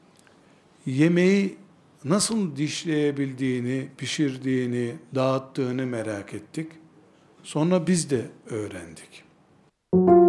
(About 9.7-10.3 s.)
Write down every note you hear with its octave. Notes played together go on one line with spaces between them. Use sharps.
F#3
F4